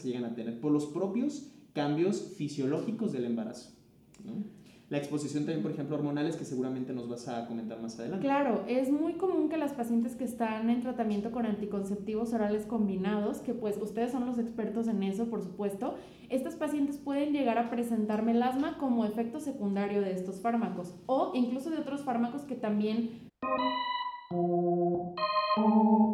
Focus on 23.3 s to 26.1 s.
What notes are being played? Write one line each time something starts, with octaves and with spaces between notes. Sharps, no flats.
C4 D#5
B5
F3
D#5 C6
G#3 A3